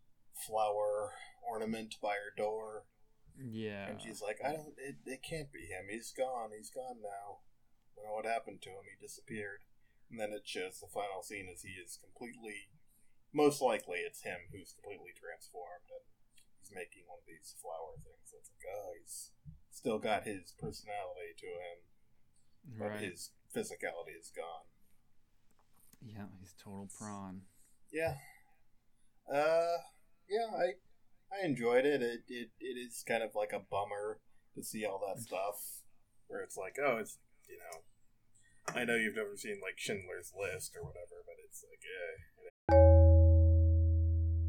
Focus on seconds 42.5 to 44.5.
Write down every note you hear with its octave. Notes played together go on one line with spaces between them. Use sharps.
E2 C#5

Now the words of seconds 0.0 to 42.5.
flower ornament by her door, Yeah. and she's like, "I don't. It, it can't be him. He's gone. He's gone now. Know what happened to him. He disappeared." And then it shows the final scene as he is completely, most likely, it's him who's completely transformed, and he's making one of these flower things. It's like, oh, he's still got his personality to him, but right. his physicality is gone. Yeah, he's total prawn. Yeah. Uh, yeah, I I enjoyed it. It it, it is kind of like a bummer to see all that stuff where it's like, oh, it's you know, I know you've never seen like Schindler's List or whatever, but it's like, eh, it